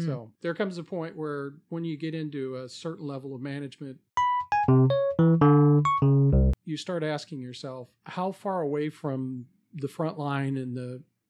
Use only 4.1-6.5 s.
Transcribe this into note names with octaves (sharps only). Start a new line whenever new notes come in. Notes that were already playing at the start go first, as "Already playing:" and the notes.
B5
G#5
C3
C#5
E3
D3
C#6
C#3
C2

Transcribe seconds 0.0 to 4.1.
So there comes a point where when you get into a certain level of management,